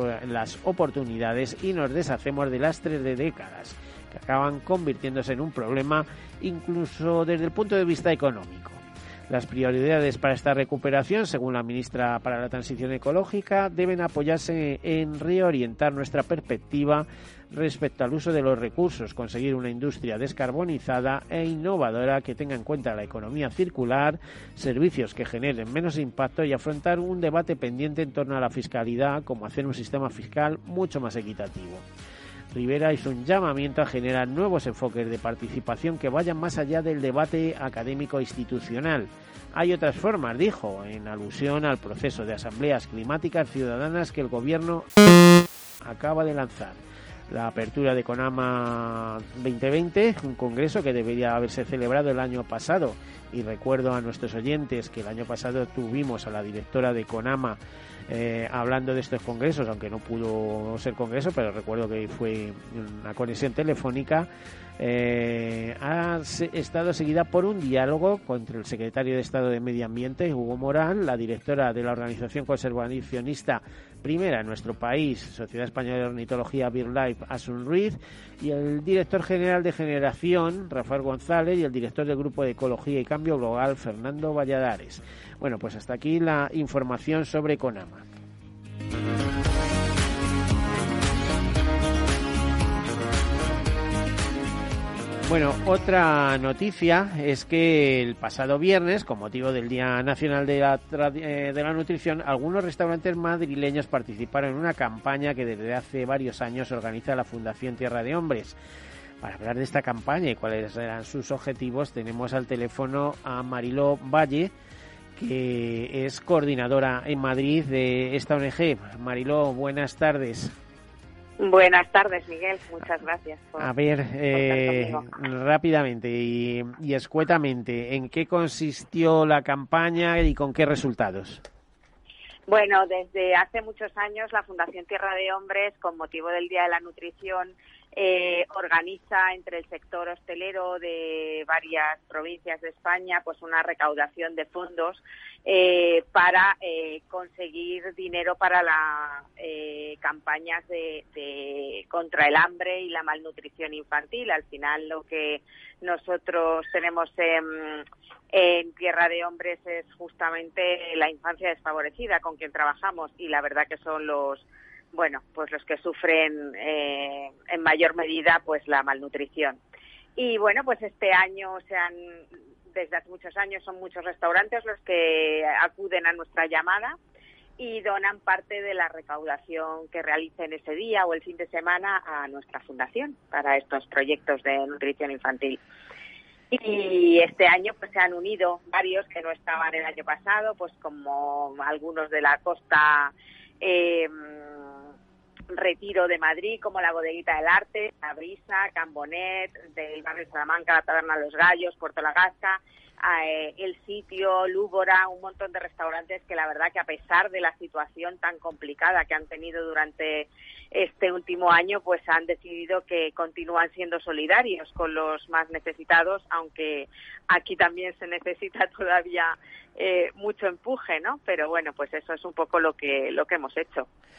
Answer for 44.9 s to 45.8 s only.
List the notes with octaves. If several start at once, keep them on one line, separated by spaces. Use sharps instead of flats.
G#3
F3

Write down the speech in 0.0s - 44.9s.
las oportunidades y nos deshacemos de lastres de décadas que acaban convirtiéndose en un problema incluso desde el punto de vista económico. Las prioridades para esta recuperación, según la ministra para la Transición Ecológica, deben apoyarse en reorientar nuestra perspectiva respecto al uso de los recursos, conseguir una industria descarbonizada e innovadora que tenga en cuenta la economía circular, servicios que generen menos impacto y afrontar un debate pendiente en torno a la fiscalidad, como hacer un sistema fiscal mucho más equitativo. Rivera hizo un llamamiento a generar nuevos enfoques de participación que vayan más allá del debate académico institucional. Hay otras formas, dijo, en alusión al proceso de asambleas climáticas ciudadanas que el Gobierno